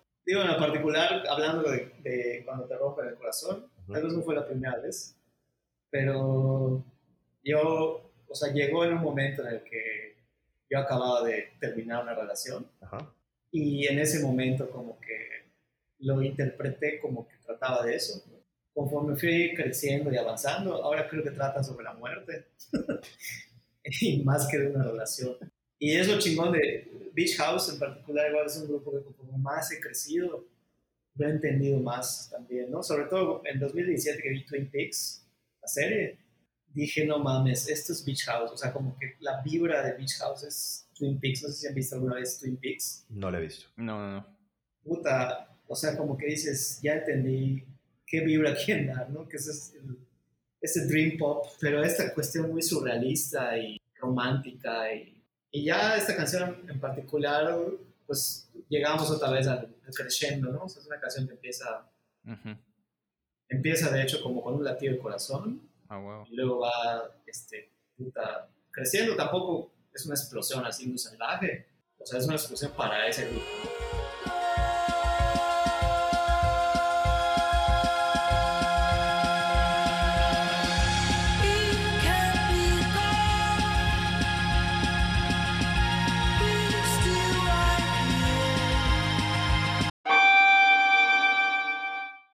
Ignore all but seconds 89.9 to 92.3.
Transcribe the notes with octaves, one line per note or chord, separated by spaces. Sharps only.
G5 D6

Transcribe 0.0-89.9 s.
digo en particular, hablando de, de cuando te rompen el corazón, tal vez no fue la primera vez, pero yo, o sea, llegó en un momento en el que yo acababa de terminar una relación Ajá. y en ese momento como que lo interpreté como que trataba de eso. Conforme fui creciendo y avanzando, ahora creo que trata sobre la muerte y más que de una relación. Y es lo chingón de Beach House en particular, igual es un grupo que como más he crecido, lo he entendido más también, ¿no? Sobre todo en 2017 que vi Twin Peaks, la serie, dije, no mames, esto es Beach House. O sea, como que la vibra de Beach House es Twin Peaks. No sé si han visto alguna vez Twin Peaks. No lo he visto. No, no, no. Puta, o sea, como que dices, ya entendí qué vibra quieren dar, ¿no? Que ese es el, ese dream pop, pero esta cuestión muy surrealista y romántica. Y, y ya esta canción en particular, pues llegamos otra vez al, al crescendo, ¿no? O sea, es una canción que empieza, Ujú. empieza de hecho como con un latido de corazón Ah, huevo. y luego va este, puta, creciendo. Tampoco es una explosión así muy salvaje. O sea, es una explosión para ese grupo.